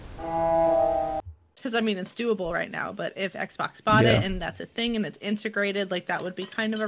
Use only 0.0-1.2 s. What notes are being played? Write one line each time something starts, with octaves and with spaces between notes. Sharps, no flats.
E3
D#3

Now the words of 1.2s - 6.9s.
Because I mean, it's doable right now, but if Xbox bought Yeah. it and that's a thing and it's integrated, like that would be kind of a